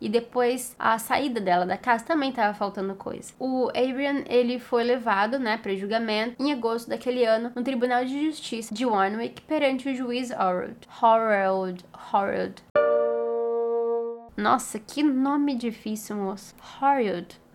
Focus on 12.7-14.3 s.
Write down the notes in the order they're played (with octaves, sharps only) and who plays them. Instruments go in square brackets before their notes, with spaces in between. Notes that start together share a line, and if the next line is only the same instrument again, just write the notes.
[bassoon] A#3 [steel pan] D5